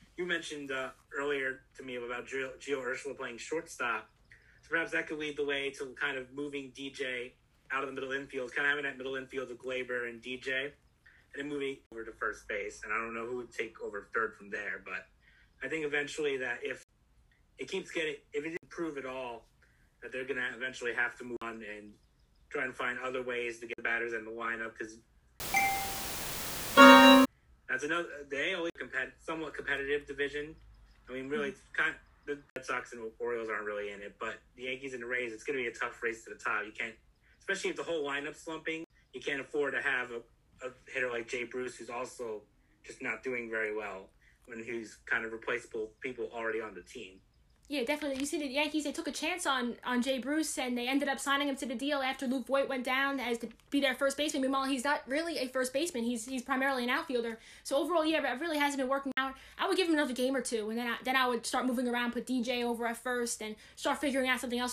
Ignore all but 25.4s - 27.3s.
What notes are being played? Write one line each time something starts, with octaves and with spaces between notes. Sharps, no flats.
G5 C7
C4 B4 C#5 A#5 C#6 D#6